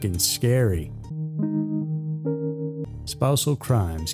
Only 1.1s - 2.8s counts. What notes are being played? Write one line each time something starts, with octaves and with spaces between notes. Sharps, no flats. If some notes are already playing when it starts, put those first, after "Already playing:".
Already playing: D#3
G#3 D#4
D#3
C#4 A#4